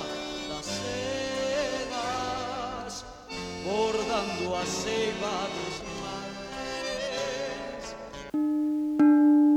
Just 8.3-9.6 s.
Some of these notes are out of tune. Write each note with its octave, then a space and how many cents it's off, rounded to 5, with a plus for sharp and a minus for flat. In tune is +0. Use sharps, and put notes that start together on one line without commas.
D4 +45
D4 +15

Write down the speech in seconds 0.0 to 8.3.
bordando a ceiba dos mares